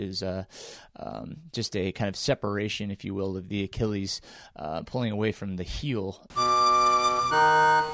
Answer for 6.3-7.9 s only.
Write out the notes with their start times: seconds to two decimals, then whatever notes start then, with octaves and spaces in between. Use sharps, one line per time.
6.36 B2 D6
7.31 D#3 D#4 F#6